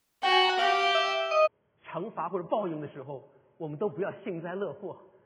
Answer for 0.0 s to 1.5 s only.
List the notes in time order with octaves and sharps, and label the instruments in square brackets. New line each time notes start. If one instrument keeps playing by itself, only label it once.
[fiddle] F#4 [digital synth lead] G5
[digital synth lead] G#5
A#5
F#5
[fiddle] G4 [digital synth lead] F5
[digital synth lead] E5
D#5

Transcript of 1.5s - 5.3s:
惩罚或者报应的时候，我们都不要幸灾乐祸。